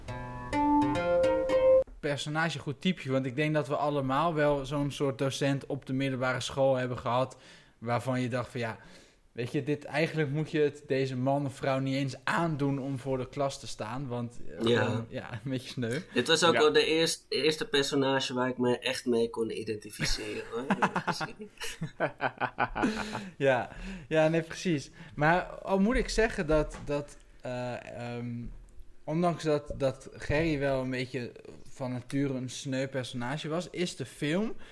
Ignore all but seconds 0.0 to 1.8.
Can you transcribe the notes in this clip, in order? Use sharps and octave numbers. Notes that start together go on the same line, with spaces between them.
B2
D4
C3
F3 F4
D#4 A#4
D#4 G4 C5